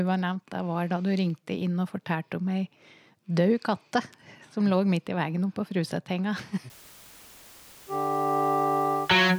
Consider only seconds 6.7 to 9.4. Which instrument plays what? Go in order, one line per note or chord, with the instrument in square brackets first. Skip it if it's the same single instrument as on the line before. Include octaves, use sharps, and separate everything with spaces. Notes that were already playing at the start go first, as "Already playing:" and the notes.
[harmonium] D3 G4
[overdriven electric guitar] F#3 [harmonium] F4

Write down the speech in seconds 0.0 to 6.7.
var nevnt, det var da du ringte inn og fortalte om ei død katte som lå midt i veien oppe på Frusethenga.